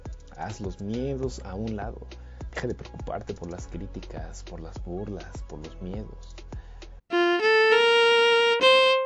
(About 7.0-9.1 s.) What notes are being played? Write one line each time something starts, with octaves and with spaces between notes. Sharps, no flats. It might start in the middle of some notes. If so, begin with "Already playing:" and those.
F4
A4
A#4
C5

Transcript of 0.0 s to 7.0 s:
Haz los miedos a un lado. Deja de preocuparte por las críticas, por las burlas, por los miedos